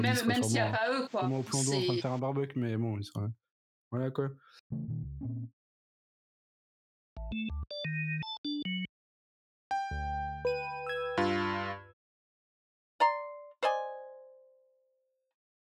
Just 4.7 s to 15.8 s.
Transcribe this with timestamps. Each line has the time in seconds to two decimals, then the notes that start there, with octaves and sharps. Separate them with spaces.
4.72 C#3 E3 A3
4.88 A#2 D#3
5.02 C#2
5.21 A#2 C4 C#4
7.17 A1
7.32 A3
7.50 D2
7.71 D5
7.85 D#3
8.23 A5
8.45 D4
8.65 F#3
9.71 G5
9.91 D2
10.45 B4 D#7
10.87 E6 G#6
11.17 G2 F4
13.00 D5 A#5 C6
13.63 C5 D5 D#5 G#5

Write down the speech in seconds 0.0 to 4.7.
même, même s'il n'y a pas eux, quoi. au plan d'eau en train de faire un barbecue, mais bon, il sera. Voilà, quoi.